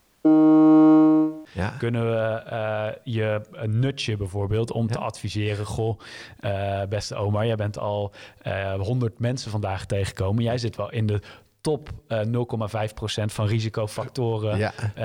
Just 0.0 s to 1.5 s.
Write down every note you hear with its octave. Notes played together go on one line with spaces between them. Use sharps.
D#3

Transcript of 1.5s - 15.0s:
Ja. Kunnen we eh, je een nutje bijvoorbeeld om te adviseren, goh, eh, beste oma, jij bent al eh 100 mensen vandaag tegengekomen. Jij zit wel in de top eh 0,5% van risicofactoren Ja.